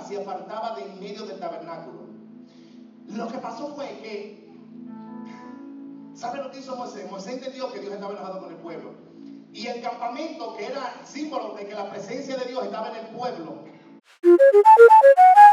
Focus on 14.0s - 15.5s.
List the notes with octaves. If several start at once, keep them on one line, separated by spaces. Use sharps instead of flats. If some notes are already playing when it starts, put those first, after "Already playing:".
F4
C#5
G#4
A5
A#4
A5
C#5
F#5
G#5